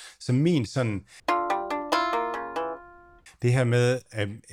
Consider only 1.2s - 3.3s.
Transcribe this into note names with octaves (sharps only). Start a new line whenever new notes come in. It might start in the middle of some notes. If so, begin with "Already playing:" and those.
D3 F4
G3
D4
E4 F4
A#3
C#3
E3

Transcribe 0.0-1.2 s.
Så min sådan,